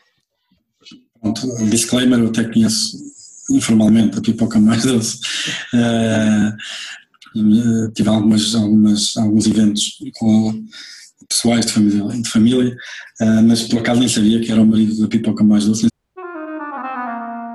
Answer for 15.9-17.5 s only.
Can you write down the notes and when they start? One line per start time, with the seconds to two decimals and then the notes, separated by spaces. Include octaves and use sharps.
16.17 F#4
16.23 F4
16.35 D#4
16.46 D#4
16.59 D4
16.71 C#4
16.77 B3
16.82 C4
16.96 B3
17.07 A#3
17.20 A#3